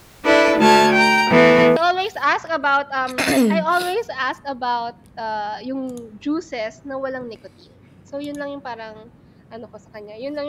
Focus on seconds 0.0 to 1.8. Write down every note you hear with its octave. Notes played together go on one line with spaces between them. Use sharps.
D4 E4 A4 B4
D2 A3 A5 F6 G#6
G5 A#5
E3 A3 B3